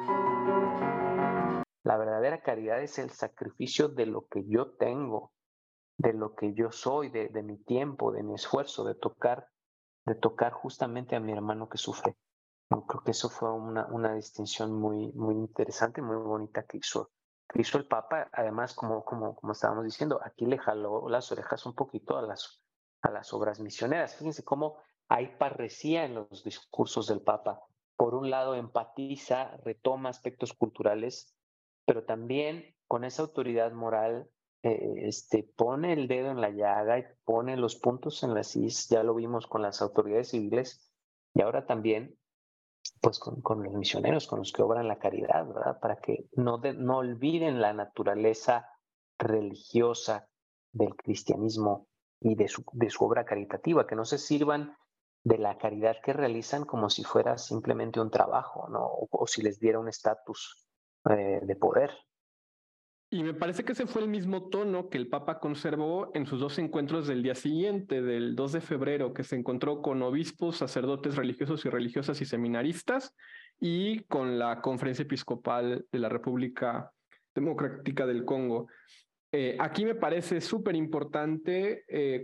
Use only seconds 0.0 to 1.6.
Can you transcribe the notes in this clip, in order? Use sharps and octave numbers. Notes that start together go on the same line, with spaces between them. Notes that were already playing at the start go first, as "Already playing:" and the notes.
Already playing: B2 A#5
G3 C#4 B5
B2 B5
G3 C#4
F#2
C#3 F#3 A#3
F#2
C#3 F#3 A#3
E2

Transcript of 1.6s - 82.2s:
La verdadera caridad es el sacrificio de lo que yo tengo, de lo que yo soy, de, de mi tiempo, de mi esfuerzo, de tocar, de tocar justamente a mi hermano que sufre. Creo que eso fue una, una distinción muy, muy interesante, muy bonita que hizo, que hizo el Papa. Además, como, como, como estábamos diciendo, aquí le jaló las orejas un poquito a las, a las obras misioneras. Fíjense cómo hay parresía en los discursos del Papa. Por un lado, empatiza, retoma aspectos culturales, pero también con esa autoridad moral eh, este, pone el dedo en la llaga y pone los puntos en la CIS, ya lo vimos con las autoridades civiles y ahora también pues con, con los misioneros, con los que obran la caridad, ¿verdad? Para que no, no olviden la naturaleza religiosa del cristianismo y de su, de su obra caritativa, que no se sirvan de la caridad que realizan como si fuera simplemente un trabajo, ¿no? O, si les diera un estatus eh, de poder. Y me parece que ese fue el mismo tono que el Papa conservó en sus dos encuentros del día siguiente, del 2 de febrero, que se encontró con obispos, sacerdotes religiosos y religiosas y seminaristas, y con la Conferencia Episcopal de la República Democrática del Congo. Eh, aquí me parece súper importante eh,